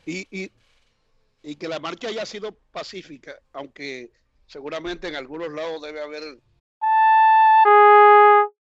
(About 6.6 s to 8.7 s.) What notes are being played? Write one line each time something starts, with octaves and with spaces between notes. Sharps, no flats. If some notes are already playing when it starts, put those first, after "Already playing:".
A5
G#4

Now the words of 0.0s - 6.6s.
y, y, que la marcha haya sido pacífica, aunque seguramente en algunos lados debe haber